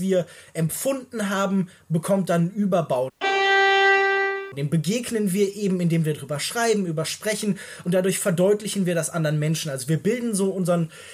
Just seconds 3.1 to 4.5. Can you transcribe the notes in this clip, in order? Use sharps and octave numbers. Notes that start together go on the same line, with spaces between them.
G4